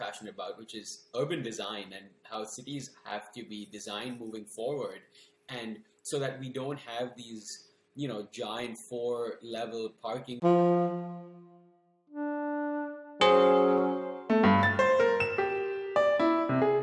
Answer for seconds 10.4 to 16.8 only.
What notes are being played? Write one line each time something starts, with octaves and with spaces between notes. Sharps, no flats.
F3
D4
F#3 C#4 G#4 C5
A3
G2
A6
C5
A#4
E7
G4
D5
E4
C3
G#4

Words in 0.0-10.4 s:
passionate about, which is urban design and how cities have to be designed moving forward, and so that we don't have these you know giant four level parking